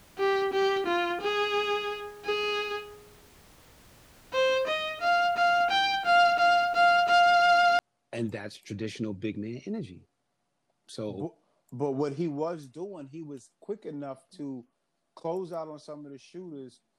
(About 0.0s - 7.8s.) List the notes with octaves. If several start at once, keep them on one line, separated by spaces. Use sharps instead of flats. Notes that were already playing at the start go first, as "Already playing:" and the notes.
G4
G4
F4
G#4
G#4
C5
D#5
F5
F5
G5
F5
F5
F5
F5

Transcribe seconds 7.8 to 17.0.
and that's traditional big man energy. So, but, but what he was doing, he was quick enough to close out on some of the shooters,